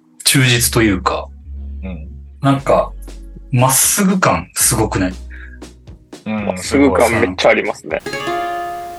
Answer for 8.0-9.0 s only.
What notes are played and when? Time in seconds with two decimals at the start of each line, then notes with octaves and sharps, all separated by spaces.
8.06 G#4
8.13 C#5
8.20 D5
8.27 F4